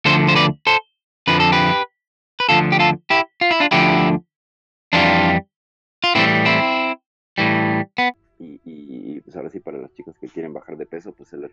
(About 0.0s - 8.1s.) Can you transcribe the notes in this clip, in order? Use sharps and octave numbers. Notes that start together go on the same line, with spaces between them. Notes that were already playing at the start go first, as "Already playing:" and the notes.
D2 D3 F3 A4 C5
C5
B4 D5
A4 C5
F2 D3 F3 B4
A4
G4 B4
B4
D2 D3 F3 F4 A4
G4
F4 A4
E4 G4
F4
E4
D4 F4
D2 D3 F3 E4 G4
F2 E3 G3 D4 F4
F4
A2 E3 G3 C4 E4
C4 E4
A2 E3 G3
B3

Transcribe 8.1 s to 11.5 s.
Y, pues ahora sí para los chicos que quieren bajar de peso, pues se les